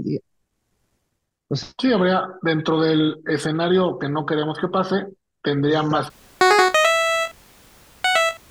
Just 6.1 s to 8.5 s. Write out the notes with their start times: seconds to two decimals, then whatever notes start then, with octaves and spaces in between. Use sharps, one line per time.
6.41 F#4
6.51 G#4
6.59 F#4
6.74 D#5
6.85 E5
8.04 F#5
8.15 E5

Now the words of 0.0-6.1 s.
día. Pues, sí, habría, dentro del escenario que no queremos que pase, tendría más